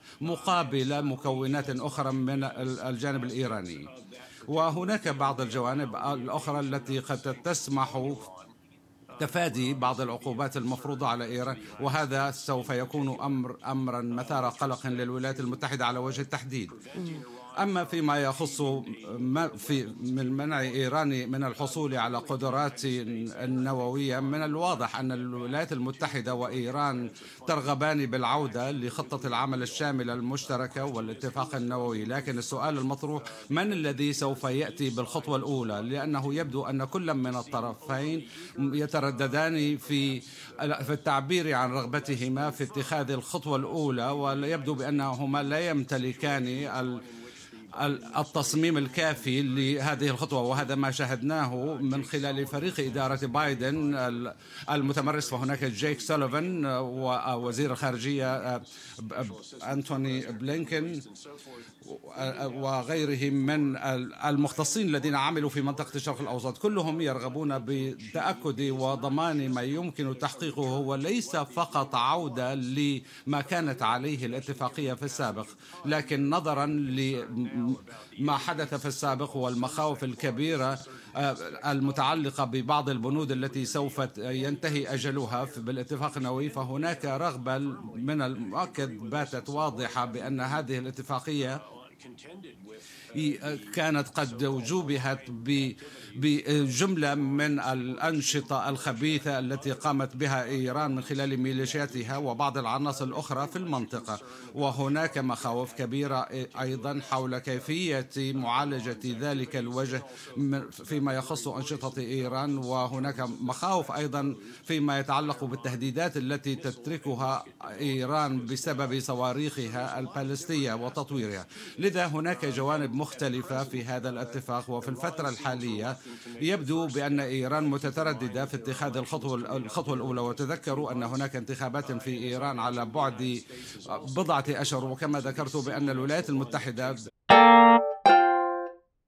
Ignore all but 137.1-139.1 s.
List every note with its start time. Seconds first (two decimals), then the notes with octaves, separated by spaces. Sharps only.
137.30 A#3 A4 D5 G5
138.06 F4 C5 G5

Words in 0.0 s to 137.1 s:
مقابل مكونات أخرى من الجانب الإيراني. وهناك بعض الجوانب الأخرى التي قد تسمح تفادي بعض العقوبات المفروضة على إيران وهذا سوف يكون أمر أمرا مثار قلق للولايات المتحدة على وجه التحديد. أما فيما يخص في من منع إيران من الحصول على قدرات النووية من الواضح أن الولايات المتحدة وإيران ترغبان بالعودة لخطة العمل الشاملة المشتركة والاتفاق النووي. لكن السؤال المطروح من الذي سوف يأتي بالخطوة الأولى؟ لأنه يبدو أن كل من الطرفين يترددان في في التعبير عن رغبتهما في اتخاذ الخطوة الأولى ويبدو بأنهما لا يمتلكان التصميم الكافي لهذه الخطوة وهذا ما شاهدناه من خلال فريق إدارة بايدن المتمرس فهناك جيك سوليفان ووزير الخارجية أنتوني بلينكن وغيرهم من المختصين الذين عملوا في منطقة الشرق الأوسط. كلهم يرغبون بتأكد وضمان ما يمكن تحقيقه وليس فقط عودة لما كانت عليه الاتفاقية في السابق لكن نظرا ما حدث في السابق والمخاوف الكبيرة آه، المتعلقة ببعض البنود التي سوف ينتهي أجلها. بالاتفاق النووي فهناك رغبة من المؤكد باتت واضحة بأن هذه الاتفاقية كانت قد جوبهت بجملة من الأنشطة الخبيثة التي قامت بها إيران من خلال ميليشياتها وبعض العناصر الأخرى في المنطقة. وهناك مخاوف كبيرة أيضا حول كيفية معالجة ذلك الوجه فيما يخص أنشطة إيران. وهناك مخاوف أيضا فيما يتعلق بالتهديدات التي تتركها إيران بسبب صواريخها البالستية وتطويرها. لذا هناك جوانب مختلفة في هذا الاتفاق وفي الفترة الحالية يبدو بأن إيران مترددة في اتخاذ الخطوة, الخطوة الأولى. وتذكروا أن هناك انتخابات في إيران على بعد بضعة أشهر. وكما ذكرت بأن الولايات المتحدة